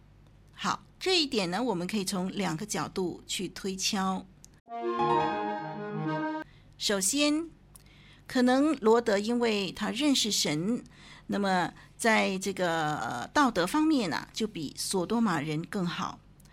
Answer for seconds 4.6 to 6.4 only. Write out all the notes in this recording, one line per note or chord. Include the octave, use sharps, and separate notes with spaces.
A#3
F4
D#3 G#5
D#4 A#5
G#5
G#3
D#4
D#3
G#3
D#3
D#4
D#4